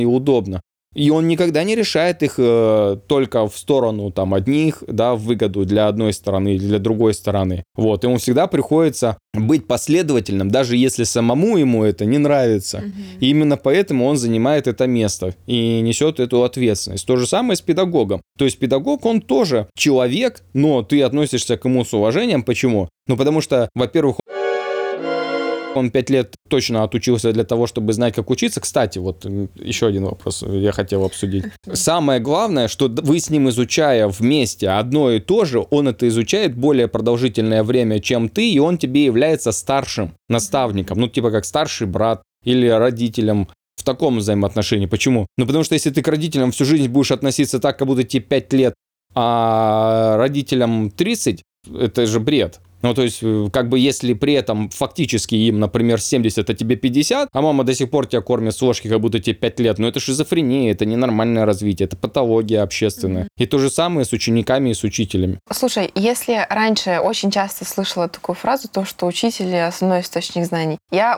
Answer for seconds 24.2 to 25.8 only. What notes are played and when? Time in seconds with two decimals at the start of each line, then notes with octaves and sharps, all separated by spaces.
24.31 G4 A#4 C#5 D5 F#5 G#5
24.98 E3 C#4 A#4 B4 F5 C6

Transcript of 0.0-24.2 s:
и удобно. И он никогда не решает их э, только в сторону там одних, да, в выгоду для одной стороны или для другой стороны. Вот, ему всегда приходится быть последовательным, даже если самому ему это не нравится. Угу. И именно поэтому он занимает это место и несет эту ответственность. То же самое с педагогом. То есть педагог, он тоже человек, но ты относишься к нему с уважением. Почему? Ну, потому что, во-первых,